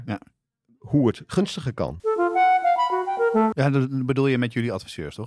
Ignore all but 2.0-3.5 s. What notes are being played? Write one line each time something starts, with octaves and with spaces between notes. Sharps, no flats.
A4
F4
F#5
F5
B5
F#4
G5
A#4
A3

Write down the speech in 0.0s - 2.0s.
Ja. Hoe het gunstiger kan.